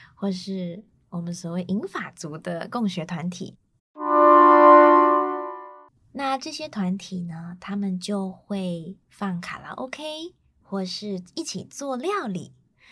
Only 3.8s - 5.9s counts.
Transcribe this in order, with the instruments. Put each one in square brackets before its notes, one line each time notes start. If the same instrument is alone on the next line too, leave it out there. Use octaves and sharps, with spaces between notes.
[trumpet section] D4 F4 F#4 D5 B5 C6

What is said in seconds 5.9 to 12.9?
那这些团体呢，他们就会放卡拉 OK，或是一起做料理。